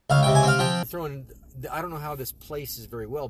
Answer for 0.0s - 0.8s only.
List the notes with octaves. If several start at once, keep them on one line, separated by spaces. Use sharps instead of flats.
C#2 F5
C3 G5
G#5
C4 F5
F3 G5